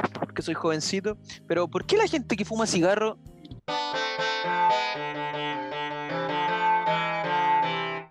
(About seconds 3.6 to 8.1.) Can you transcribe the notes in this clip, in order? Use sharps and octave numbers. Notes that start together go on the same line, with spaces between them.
B3 D4
A3 C4
A3 C4
F3 A3
G#3 B3
D3
D3
D3
C3
D3
D3
C3 E3
D3 F3
F3 A3
E3 G#3
D3 F3
C3 E3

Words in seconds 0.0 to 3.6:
porque soy jovencito. Pero, ¿por qué la gente que fuma cigarro